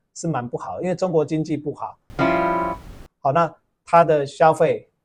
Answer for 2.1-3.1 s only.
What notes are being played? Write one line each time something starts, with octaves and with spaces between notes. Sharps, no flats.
F3 G3 C#4 E4 F4